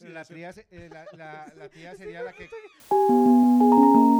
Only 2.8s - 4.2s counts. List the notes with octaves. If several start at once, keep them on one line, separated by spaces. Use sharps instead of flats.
G4 G#5
B3
B3
B3
G#4 G#5
A#5
C#4
A#5
A#3 A#5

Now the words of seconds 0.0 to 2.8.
sí Pero debe la, ser. tía, se- eh, la, la- la tía sería la que,